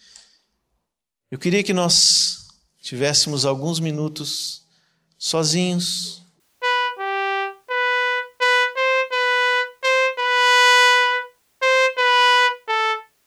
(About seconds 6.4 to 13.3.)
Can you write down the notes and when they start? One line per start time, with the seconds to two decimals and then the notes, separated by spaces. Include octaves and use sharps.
6.63 B4
6.99 G4
7.70 B4
8.41 B4
8.76 C5
9.12 B4
9.83 C5
10.19 B4
11.62 C5
11.97 B4
12.68 A4